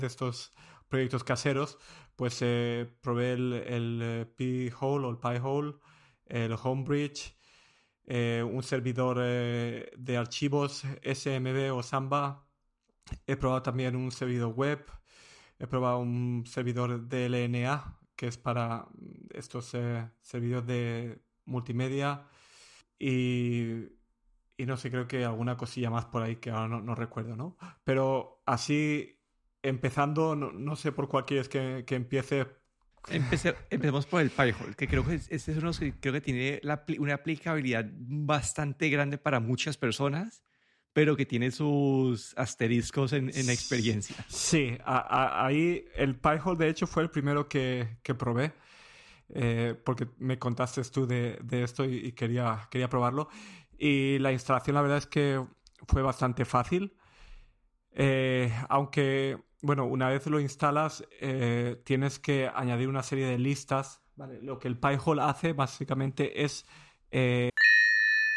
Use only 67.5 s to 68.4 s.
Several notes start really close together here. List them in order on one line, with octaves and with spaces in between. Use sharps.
A6 A#6 D#7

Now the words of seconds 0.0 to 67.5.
de estos proyectos caseros, pues eh, probé el, el eh, P-Hole o el Pi-Hole, el Homebridge, eh, un servidor de archivos SMB o Samba. He probado también un servidor web. He probado un servidor DLNA, que es para estos servidores de multimedia. Y, no sé, creo que alguna cosilla más por ahí que ahora no, recuerdo, ¿no? Pero así, empezando, no, sé por cuál quieres que, que empiece. empecemos por el Pi-hole, que creo que este es uno que creo que tiene una aplicabilidad bastante grande para muchas personas, pero que tiene sus asteriscos en, en la experiencia. Sí, ahí el Pi-hole de hecho fue el primero que, que probé. Eh, porque me contaste tú de, esto y, quería, quería probarlo. Y la instalación, la verdad es que fue bastante fácil. Eh, aunque, bueno, una vez lo instalas, eh, tienes que añadir una serie de listas. Lo que el Pi-hole hace básicamente es